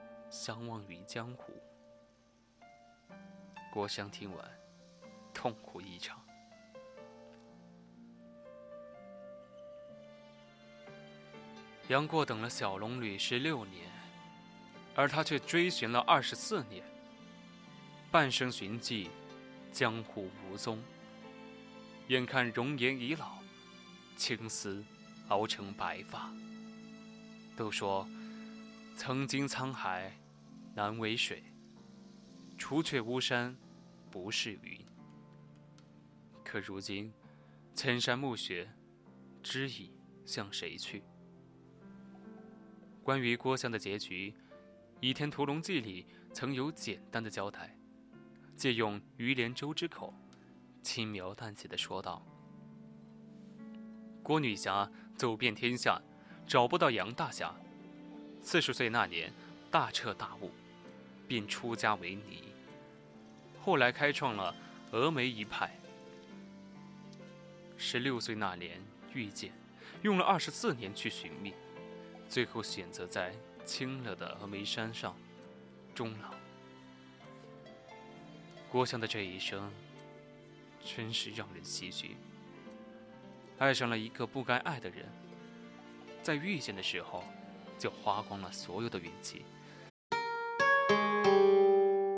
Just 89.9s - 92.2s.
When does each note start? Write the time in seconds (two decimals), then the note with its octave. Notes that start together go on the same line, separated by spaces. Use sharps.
90.12 A#4
90.59 C#5
90.89 G#3
91.24 G3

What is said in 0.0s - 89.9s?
相忘于江湖。郭襄听完，痛苦异常。杨过等了小龙女十六年，而他却追寻了二十四年。半生寻迹，江湖无踪。眼看容颜已老，青丝熬成白发。都说，曾经沧海难为水，除却巫山不是云。可如今，千山暮雪，知已向谁去？关于郭襄的结局，《倚天屠龙记》里曾有简单的交代，借用于连舟之口，轻描淡写的说道：“郭女侠走遍天下。”找不到杨大侠，四十岁那年大彻大悟，便出家为尼。后来开创了峨眉一派。十六岁那年遇见，用了二十四年去寻觅，最后选择在清了的峨眉山上终老。郭襄的这一生，真是让人唏嘘。爱上了一个不该爱的人。在遇见的时候，就花光了所有的运气，